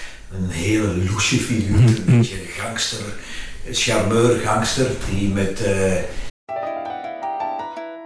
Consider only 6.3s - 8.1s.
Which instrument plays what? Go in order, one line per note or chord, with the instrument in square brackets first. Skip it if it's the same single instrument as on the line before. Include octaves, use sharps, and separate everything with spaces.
[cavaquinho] G4 [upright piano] E5
[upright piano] D5
[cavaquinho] E4 [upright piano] D#5
[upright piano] F5
[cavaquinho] B4 [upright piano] G5
[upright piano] F#5
[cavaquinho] E4 [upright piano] F5
[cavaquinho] G4 [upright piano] A#5
[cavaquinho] E4 [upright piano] A5
[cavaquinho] B4 [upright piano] A#5
[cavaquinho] E4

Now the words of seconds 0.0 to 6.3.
een hele loesje figuur, een beetje gangster, charmeur gangster, die met, uh,